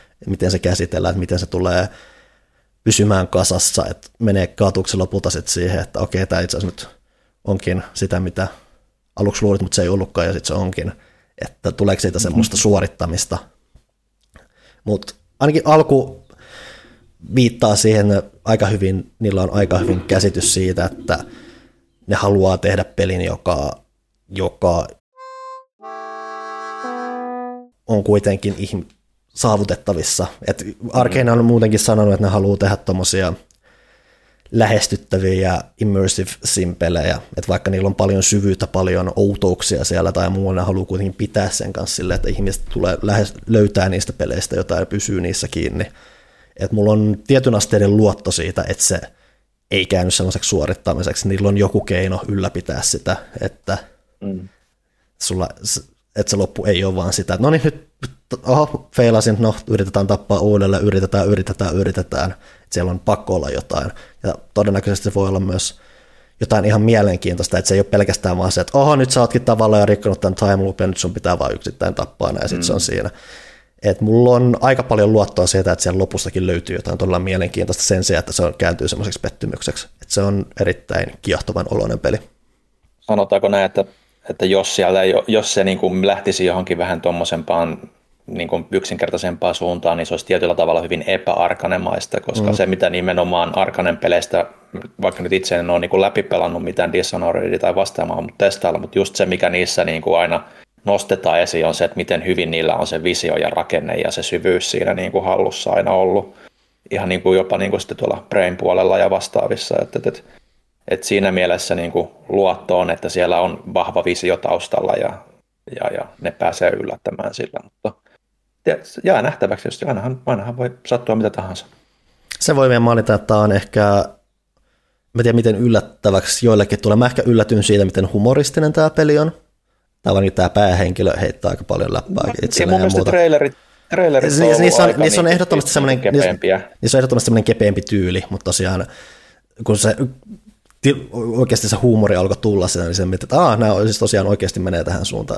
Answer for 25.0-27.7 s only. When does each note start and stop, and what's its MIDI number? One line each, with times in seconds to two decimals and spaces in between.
25.15 25.56 72
25.82 27.36 57
25.82 27.36 64
25.82 27.36 67
26.84 27.65 59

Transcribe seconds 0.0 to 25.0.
miten se käsitellään, että miten se tulee pysymään kasassa, että menee kaatuuko lopulta sitten siihen, että okei, tämä itse asiassa nyt onkin sitä, mitä aluksi luulit, mutta se ei ollutkaan, ja sitten se onkin, että tuleeko siitä semmoista mm-hmm. suorittamista. Mutta ainakin alku viittaa siihen aika hyvin, niillä on aika hyvin käsitys siitä, että ne haluaa tehdä pelin, joka, joka